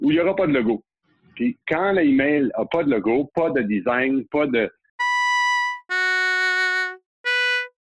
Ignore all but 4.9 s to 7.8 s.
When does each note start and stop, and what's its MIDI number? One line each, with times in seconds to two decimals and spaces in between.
5.00 5.74 83
5.91 6.90 66
7.26 7.61 71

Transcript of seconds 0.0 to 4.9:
où il n'y aura pas de logo. Puis quand l'email n'a pas de logo, pas de design, pas de